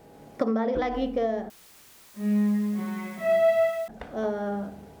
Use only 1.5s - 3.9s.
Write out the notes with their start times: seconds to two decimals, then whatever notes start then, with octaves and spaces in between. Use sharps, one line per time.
2.17 G#3
2.76 F#3
3.20 E5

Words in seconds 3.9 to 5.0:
eh,